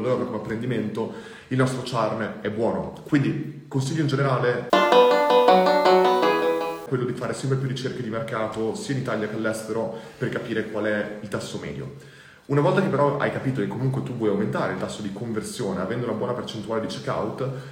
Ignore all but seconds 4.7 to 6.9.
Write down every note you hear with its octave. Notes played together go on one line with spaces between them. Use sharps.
D4 F4
B3
D4
B3
F#3 F#4
D4
F#3 F#4
B3
E3 G#4
E3
E3